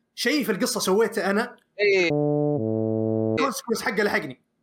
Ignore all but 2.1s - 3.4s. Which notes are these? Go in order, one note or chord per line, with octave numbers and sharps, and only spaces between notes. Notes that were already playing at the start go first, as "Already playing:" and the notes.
Already playing: D3
A2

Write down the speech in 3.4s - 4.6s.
ال consequence حقه لحقني.